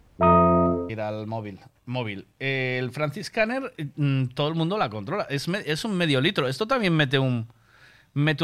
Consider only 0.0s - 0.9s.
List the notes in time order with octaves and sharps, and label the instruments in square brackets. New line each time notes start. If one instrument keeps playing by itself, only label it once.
[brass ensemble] F2 [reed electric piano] E5 A#5 D#6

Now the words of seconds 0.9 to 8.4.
ir al móvil. móvil. El Franciscaner, mm, todo el mundo la controla. Es, me- es un medio litro. Esto también mete un, mete